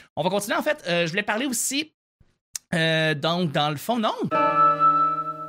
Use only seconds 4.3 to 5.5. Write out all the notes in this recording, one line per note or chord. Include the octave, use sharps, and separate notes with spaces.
D#3 D4 E6